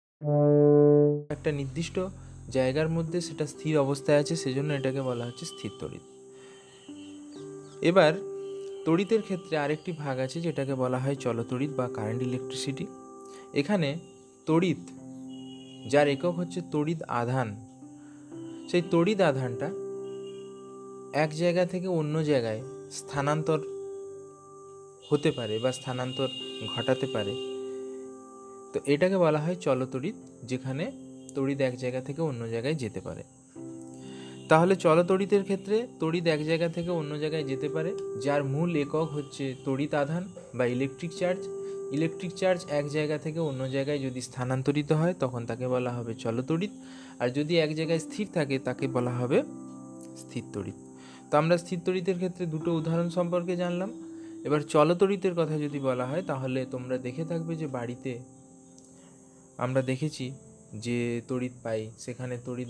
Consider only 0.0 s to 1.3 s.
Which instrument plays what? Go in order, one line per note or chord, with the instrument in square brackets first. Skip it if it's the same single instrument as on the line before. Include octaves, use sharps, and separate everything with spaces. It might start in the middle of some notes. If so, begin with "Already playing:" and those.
[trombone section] D3